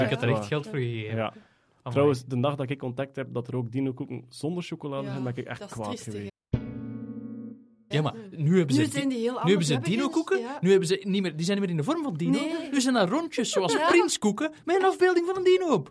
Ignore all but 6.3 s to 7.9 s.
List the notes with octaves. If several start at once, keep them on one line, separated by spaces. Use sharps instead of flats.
A#2 A3 B3 C#4